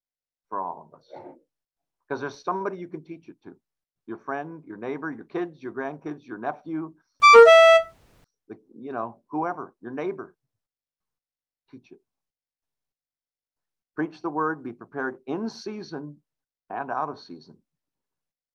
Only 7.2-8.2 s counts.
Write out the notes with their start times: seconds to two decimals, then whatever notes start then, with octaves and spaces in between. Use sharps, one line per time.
7.23 D6
7.34 A#4
7.46 E5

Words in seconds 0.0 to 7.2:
for all of us. Because there's somebody you can teach it to your friend, your neighbor, your kids, your grandkids, your nephew,